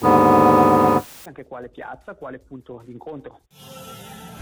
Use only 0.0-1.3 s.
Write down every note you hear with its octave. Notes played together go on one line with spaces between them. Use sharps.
D#2 G#2 D3 B3